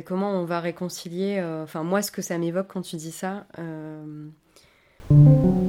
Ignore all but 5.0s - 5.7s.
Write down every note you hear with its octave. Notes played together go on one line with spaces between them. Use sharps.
D3
C4
F#3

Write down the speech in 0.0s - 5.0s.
Comment on va réconcilier. Euh, enfin, moi, ce que ça m'évoque quand tu dis ça, euh,